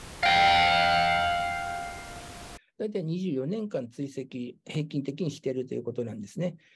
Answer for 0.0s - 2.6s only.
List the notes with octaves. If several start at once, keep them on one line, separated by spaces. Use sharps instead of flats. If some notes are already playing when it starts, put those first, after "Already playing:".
F5 G5